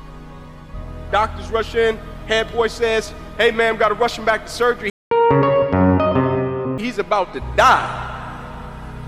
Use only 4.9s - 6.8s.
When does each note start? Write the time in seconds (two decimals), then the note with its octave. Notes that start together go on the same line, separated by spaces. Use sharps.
5.11 A#4
5.31 C#3
5.43 C#5
5.73 F#2
6.00 D#5
6.15 C3